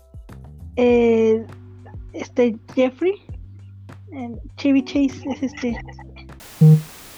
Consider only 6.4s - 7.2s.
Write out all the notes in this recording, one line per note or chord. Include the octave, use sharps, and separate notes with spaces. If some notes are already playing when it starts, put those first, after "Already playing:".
D#3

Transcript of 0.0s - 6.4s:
eh, este Jeffrey. Eh, Chevy Chase es este